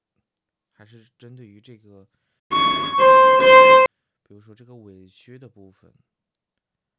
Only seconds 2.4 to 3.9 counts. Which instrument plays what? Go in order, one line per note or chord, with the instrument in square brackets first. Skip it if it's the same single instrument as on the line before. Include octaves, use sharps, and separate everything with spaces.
[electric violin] C#6
C5
C5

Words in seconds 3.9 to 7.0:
比如说这个委屈的部分，